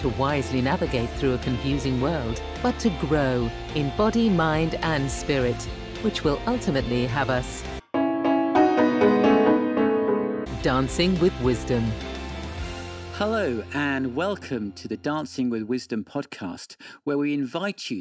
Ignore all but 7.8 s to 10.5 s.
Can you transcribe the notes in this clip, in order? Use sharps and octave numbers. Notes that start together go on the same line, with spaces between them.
C#4 E4
C#4 E4
D#4 F#4
B3 D#4
G#3 B3
A3 C#4
B3 D#4
A3 C#4
G#3 B3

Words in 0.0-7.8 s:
to wisely navigate through a confusing world, but to grow in body, mind, and spirit, which will ultimately have us